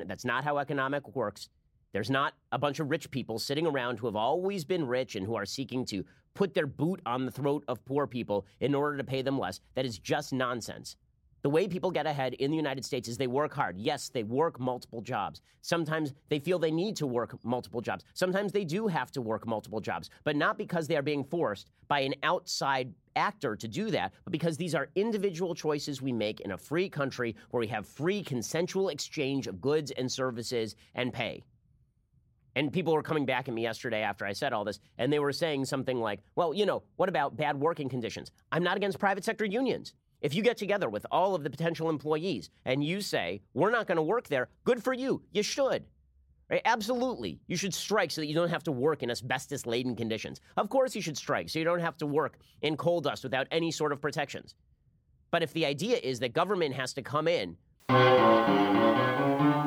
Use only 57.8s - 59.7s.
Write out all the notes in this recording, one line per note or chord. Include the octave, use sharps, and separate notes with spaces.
B2
A2
G2
A2
B2
C#3
D3